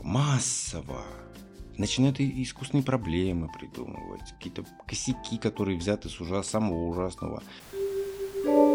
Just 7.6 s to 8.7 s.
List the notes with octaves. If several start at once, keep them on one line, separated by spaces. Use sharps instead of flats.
G4
D4 G#4 B4 C#5 D5 A5